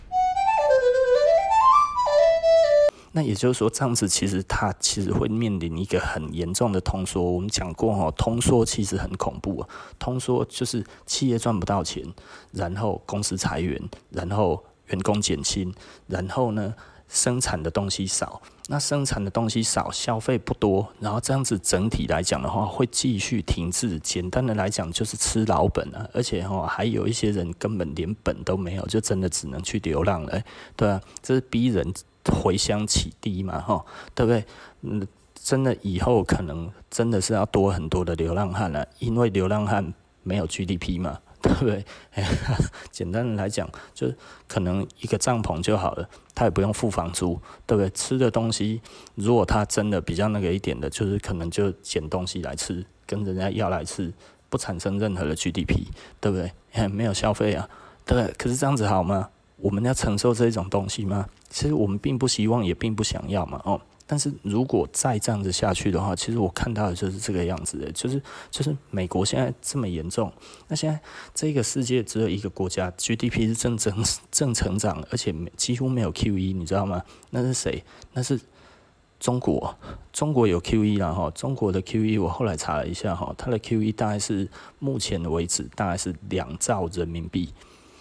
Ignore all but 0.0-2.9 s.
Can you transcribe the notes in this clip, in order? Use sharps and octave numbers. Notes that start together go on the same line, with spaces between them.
F#5
G5
A5
D5
C5
B4
C5
B4
D5
E5
G5
A5
C6
D6
B5
D5
E5
E5
D5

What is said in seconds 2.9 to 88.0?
那也就是说，这样子其实它其实会面临一个很严重的通缩。我们讲过哈，通缩其实很恐怖啊，通缩就是企业赚不到钱，然后公司裁员，然后员工减薪，然后呢，生产的东西少，那生产的东西少，消费不多，然后这样子整体来讲的话，会继续停滞。简单的来讲，就是吃老本啊，而且哈，还有一些人根本连本都没有，就真的只能去流浪了，对啊，这是逼人回乡起低嘛，哈，对不对？嗯，真的以后可能真的是要多很多的流浪汉了，因为流浪汉没有 GDP 嘛。对不对？简单的来讲，就可能一个帐篷就好了，他也不用付房租，对不对？吃的东西，如果他真的比较那个一点的，就是可能就捡东西来吃，跟人家要来吃，不产生任何的 GDP，对不对？没有消费啊，对不对？可是这样子好吗？我们要承受这种东西吗？其实我们并不希望，也并不想要嘛，哦。但是如果再这样子下去的话，其实我看到的就是这个样子的，就是就是美国现在这么严重，那现在 这个世界只有一个国家 GDP 是正正正成长，而且几乎没有 QE，你知道吗？那是谁？那是中国，中国有 QE 啦哈，中国的 QE 我后来查了一下哈，它的 QE 大概是目前为止大概是两兆人民币，